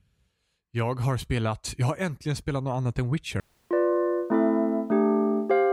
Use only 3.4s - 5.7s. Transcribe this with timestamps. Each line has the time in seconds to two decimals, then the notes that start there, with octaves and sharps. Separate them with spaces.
3.71 F4 B4 D5
4.30 A3 C4 E4 A4 E5
4.90 A3 D4 G4
5.50 G4 C5 F5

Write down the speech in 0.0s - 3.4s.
Jag har spelat, jag har äntligen spelat något annat än Witcher.